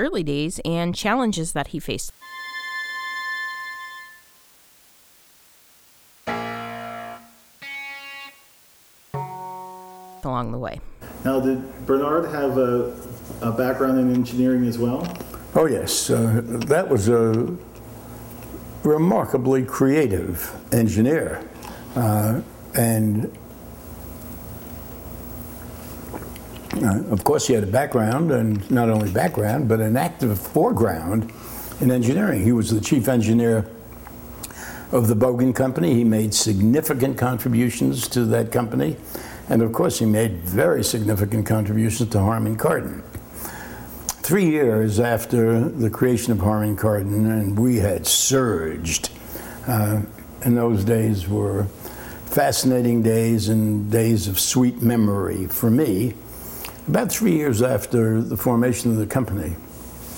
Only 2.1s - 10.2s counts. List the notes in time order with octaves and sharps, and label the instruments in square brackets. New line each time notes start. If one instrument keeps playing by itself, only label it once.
[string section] C6 A6
[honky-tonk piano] A#1 A#3 G#4 B6
[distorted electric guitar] C#4
[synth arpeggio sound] C#3 [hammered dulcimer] F#3